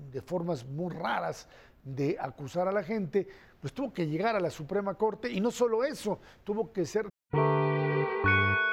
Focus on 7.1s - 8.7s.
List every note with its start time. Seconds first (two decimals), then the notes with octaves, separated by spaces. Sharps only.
7.33 D3 A3 G4 A#4 B4
8.24 G2 C#6 F#6 C#7